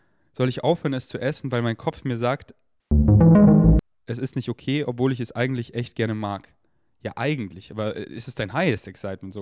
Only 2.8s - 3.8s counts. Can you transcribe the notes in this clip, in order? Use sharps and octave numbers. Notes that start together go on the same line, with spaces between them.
D2
G#2
E3
G#3
D#3
A1